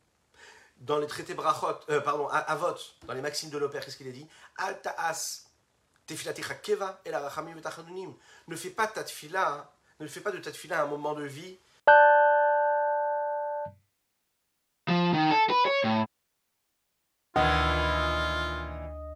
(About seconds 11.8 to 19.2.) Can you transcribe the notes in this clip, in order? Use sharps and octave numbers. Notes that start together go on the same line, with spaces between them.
D5 A5 F#6 G6
F3
D#3
A4
B4
C#5
A2
D2 A#2 D#3 E3 F4 D#5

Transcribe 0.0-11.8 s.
Dans les traités brachot, euh, pardon, avot, dans les maximes de l'opère, qu'est-ce qu'il est dit? Ne fais pas ta tefila, ne fais pas de ta tefila un moment de vie